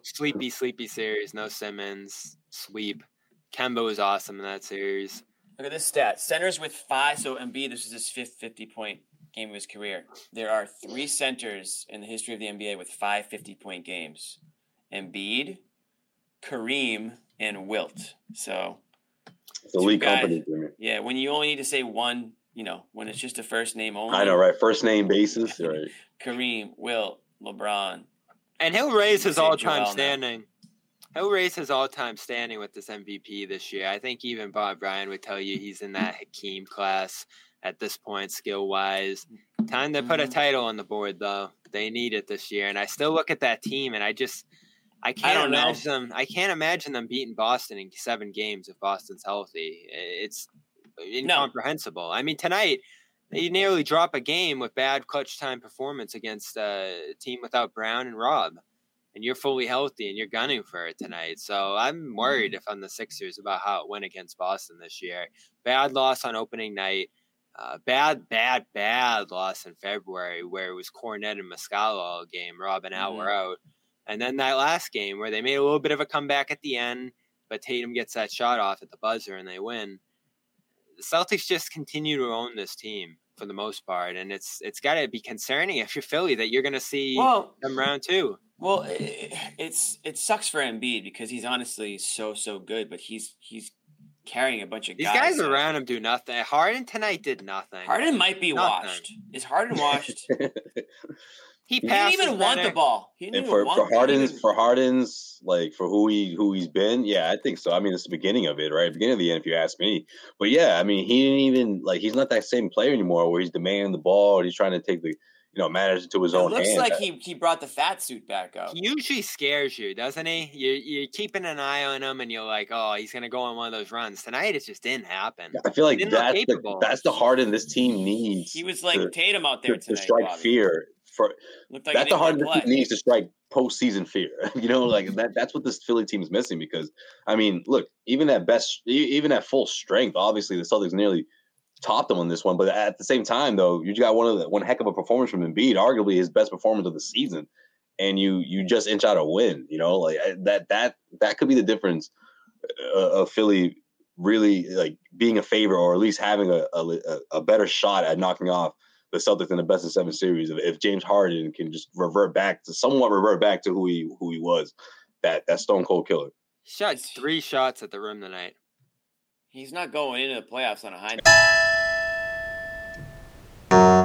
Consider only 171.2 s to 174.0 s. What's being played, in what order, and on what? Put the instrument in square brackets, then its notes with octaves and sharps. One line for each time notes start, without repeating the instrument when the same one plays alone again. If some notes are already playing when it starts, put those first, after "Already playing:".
[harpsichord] E5 G#5 A5 B5
F#2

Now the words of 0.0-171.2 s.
sleepy, sleepy series. No Simmons, sweep. Kemba was awesome in that series. Look at this stat. Centers with five. So Embiid, this is his fifth 50 point game of his career. There are three centers in the history of the NBA with five 50 point games. Embiid, Kareem, and Wilt. So It's a Two league guys. company, yeah, when you only need to say one, you know, when it's just a first name only. I know, right? First name basis, right? Kareem, Wilt, LeBron. And he'll raise his Say all Joel time now. standing. He'll raise his all time standing with this MVP this year. I think even Bob Ryan would tell you he's in that Hakeem class at this point, skill wise. Time to Mm-hmm. put a title on the board, though. They need it this year. And I still look at that team and I just. I can't don't know. imagine them. I can't imagine them beating Boston in seven games if Boston's healthy. It's incomprehensible. I mean, tonight they nearly drop a game with bad clutch time performance against a team without Brown and Rob, and you're fully healthy and you're gunning for it tonight. So I'm worried if I'm the Sixers about how it went against Boston this year. Bad loss on opening night. Uh, bad, bad, bad loss in February where it was Kornet and Muscala all game. Rob and Al were out. And then that last game where they made a little bit of a comeback at the end, but Tatum gets that shot off at the buzzer and they win. The Celtics just continue to own this team for the most part, and it's it's got to be concerning if you're Philly that you're going to see Well, them round two. well, i- it's it sucks for Embiid because he's honestly so so good, but he's he's carrying a bunch of These guys. guys around him do nothing. Harden tonight did nothing. Harden might be Nothing. washed. Is Harden washed? he he didn't passes even want the ball. He didn't and even for, want for Harden's even- for Harden's like for who he who he's been, yeah, I think so. I mean, it's the beginning of it, right? Beginning of the end, if you ask me. But yeah, I mean, he didn't even like he's not that same player anymore where he's demanding the ball and he's trying to take the you know matters into his It own looks hands. like he he brought the fat suit back up. He usually scares you, doesn't he? You're, you're keeping an eye on him, and you're like, "Oh, he's gonna go on one of those runs tonight." It just didn't happen. I feel like that's the, that's the Harden this team needs. He was like to, Tatum out there to, to strike Bobby. fear. For like that's he the didn't Harden wanna this team play. needs to strike postseason fear. you know, like that. That's what this Philly team is missing because I mean, look, even at best, even at full strength, obviously the Celtics nearly topped them on this one. But at the same time, though, you got one of the one heck of a performance from Embiid, arguably his best performance of the season, and you you just inch out a win. You know, like that that that could be the difference uh, of Philly really like being a favorite or at least having a, a a better shot at knocking off the Celtics in the best of seven series. If, if James Harden can just revert back to somewhat revert back to who he who he was, that that Stone Cold Killer. He shot three shots at the rim tonight. He's not going into the playoffs on a high note.